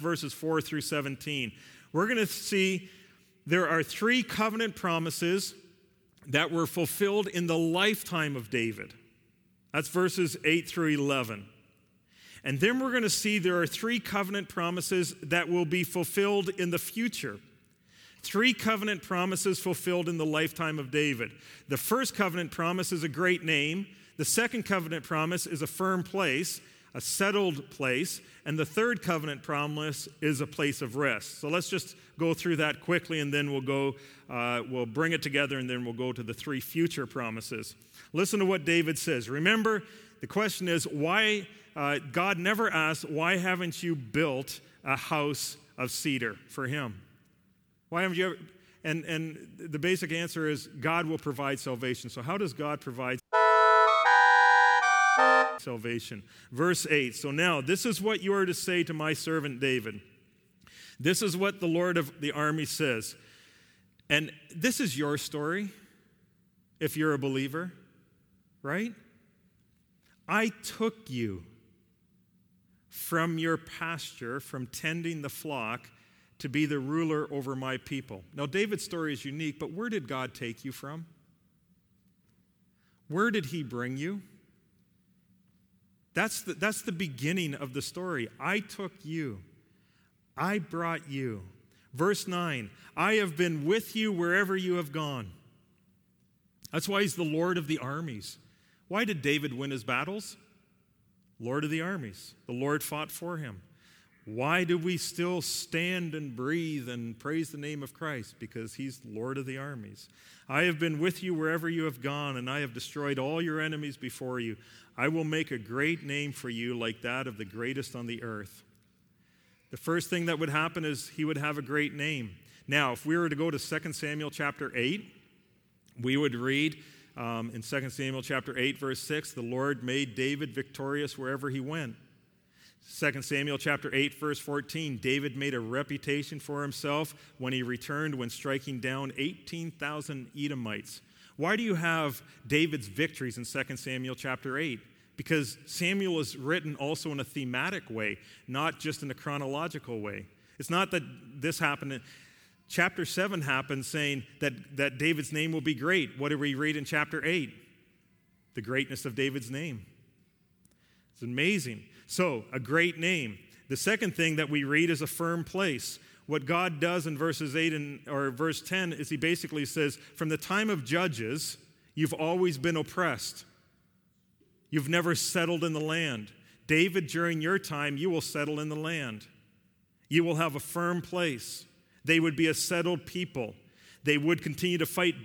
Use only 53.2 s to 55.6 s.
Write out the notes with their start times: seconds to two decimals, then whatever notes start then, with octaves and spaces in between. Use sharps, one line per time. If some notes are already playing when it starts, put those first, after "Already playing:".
53.33 A4 B4 E5
53.87 E5 C#6 D#6
54.05 B4 G5 G#5 A#5
54.82 F#5 G5 D6
55.18 C4 A#4 D#5 A5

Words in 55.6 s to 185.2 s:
salvation? Verse 8 So now, this is what you are to say to my servant David. This is what the Lord of the army says. And this is your story if you're a believer, right? I took you from your pasture, from tending the flock, to be the ruler over my people. Now, David's story is unique, but where did God take you from? Where did he bring you? That's the, that's the beginning of the story. I took you, I brought you. Verse 9 I have been with you wherever you have gone. That's why he's the Lord of the armies. Why did David win his battles? Lord of the armies. The Lord fought for him. Why do we still stand and breathe and praise the name of Christ? Because he's Lord of the armies. I have been with you wherever you have gone, and I have destroyed all your enemies before you. I will make a great name for you like that of the greatest on the earth. The first thing that would happen is he would have a great name. Now, if we were to go to 2 Samuel chapter 8, we would read um, in 2 Samuel chapter 8, verse 6, the Lord made David victorious wherever he went. 2 Samuel chapter 8 verse 14 David made a reputation for himself when he returned when striking down 18,000 Edomites. Why do you have David's victories in 2 Samuel chapter 8? Because Samuel is written also in a thematic way, not just in a chronological way. It's not that this happened chapter 7 happens saying that, that David's name will be great. What do we read in chapter 8? The greatness of David's name. It's amazing. So, a great name. The second thing that we read is a firm place. What God does in verses 8 and or verse 10 is he basically says, from the time of judges, you've always been oppressed. You've never settled in the land. David, during your time, you will settle in the land. You will have a firm place. They would be a settled people. They would continue to fight